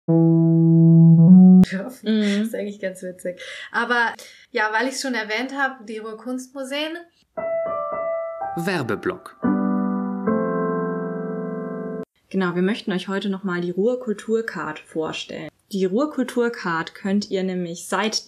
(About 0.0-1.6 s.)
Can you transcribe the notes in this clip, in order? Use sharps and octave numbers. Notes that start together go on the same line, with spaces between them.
E3
E3
F#3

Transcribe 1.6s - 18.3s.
dürfen. Mhm. Das ist eigentlich ganz witzig. Aber ja, weil ich es schon erwähnt habe, die Ruhr Kunstmuseen. Werbeblock. Genau, wir möchten euch heute nochmal die Ruhr Kulturcard vorstellen. Die Ruhr Kulturcard könnt ihr nämlich seit